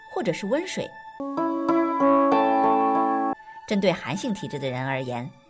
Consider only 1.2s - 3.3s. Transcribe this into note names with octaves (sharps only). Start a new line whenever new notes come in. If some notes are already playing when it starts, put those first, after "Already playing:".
Already playing: C#4
E4
E4
C#4
A3 G5 A5
A3
E4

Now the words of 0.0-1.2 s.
或者是温水。